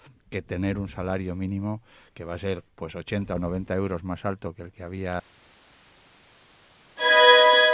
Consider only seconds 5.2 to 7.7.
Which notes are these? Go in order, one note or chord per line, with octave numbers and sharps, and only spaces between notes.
B4 D#5 B5 G#6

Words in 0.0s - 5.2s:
que tener un salario mínimo que va a ser pues 80 o 90 euros más alto que el que había